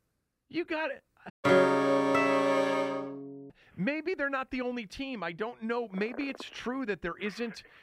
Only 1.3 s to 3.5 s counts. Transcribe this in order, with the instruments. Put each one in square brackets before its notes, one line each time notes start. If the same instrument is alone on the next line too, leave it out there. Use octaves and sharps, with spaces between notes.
[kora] C#3 F#3 [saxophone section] G3 D#4 C#5
[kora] E5